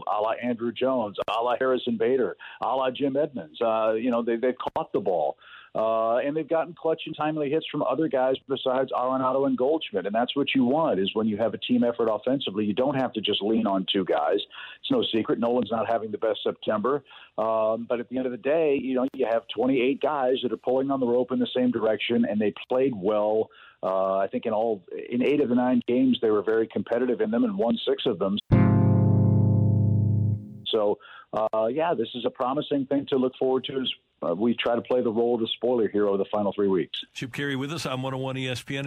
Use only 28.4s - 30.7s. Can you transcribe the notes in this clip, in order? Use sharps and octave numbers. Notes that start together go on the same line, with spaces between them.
G#2 C3 F3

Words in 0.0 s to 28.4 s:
a la Andruw Jones, a la Harrison Bader, a la Jim Edmonds. Uh, you know, they, they've caught the ball. Uh, and they've gotten clutch and timely hits from other guys besides Arenado and Goldschmidt. And that's what you want is when you have a team effort offensively, you don't have to just lean on two guys. It's no secret. Nolan's not having the best September. Um, but at the end of the day, you know, you have 28 guys that are pulling on the rope in the same direction, and they played well. Uh, I think in all in eight of the nine games they were very competitive in them and won six of them.